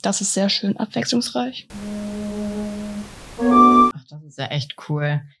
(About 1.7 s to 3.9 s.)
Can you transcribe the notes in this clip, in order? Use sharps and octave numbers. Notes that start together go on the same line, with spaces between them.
G#3
A#3 B3 C#5
D2 D6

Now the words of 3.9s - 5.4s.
Ach, das ist ja echt cool.